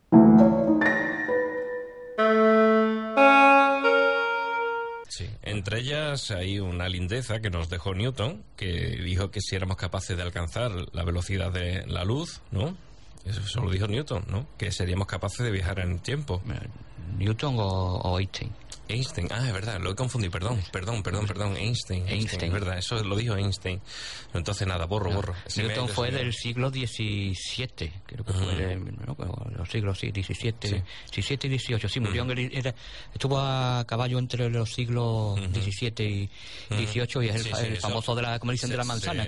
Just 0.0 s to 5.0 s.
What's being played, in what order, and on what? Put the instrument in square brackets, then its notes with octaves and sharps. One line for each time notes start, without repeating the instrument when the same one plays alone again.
[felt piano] D2 E3
C#5
D#4
A6 A#6
B4
[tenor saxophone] A3
C#4
A#4